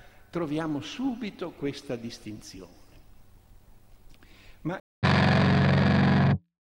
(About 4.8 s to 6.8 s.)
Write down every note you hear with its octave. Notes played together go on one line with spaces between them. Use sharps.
C#2 F#2